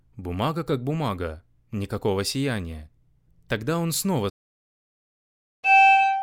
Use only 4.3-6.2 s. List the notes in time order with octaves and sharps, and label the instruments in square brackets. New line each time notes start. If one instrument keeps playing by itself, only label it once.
[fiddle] G5 [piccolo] E7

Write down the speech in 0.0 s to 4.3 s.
Бумага как бумага, никакого сияния. Тогда он снова